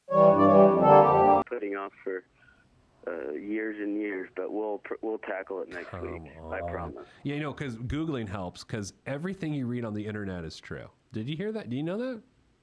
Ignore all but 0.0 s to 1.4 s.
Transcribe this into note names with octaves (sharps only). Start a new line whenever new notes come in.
E3 G3 C#5
G2
D5
E3 G3 C#5
G4
F2
D3 G3 A#3 A4
F2 G4
D3 G3 A#3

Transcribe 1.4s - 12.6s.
putting off for uh, years and years. But we'll we'll tackle it next Come week. I promise. Yeah, you know, because Googling helps because everything you read on the internet is true. Did you hear that? Do you know that?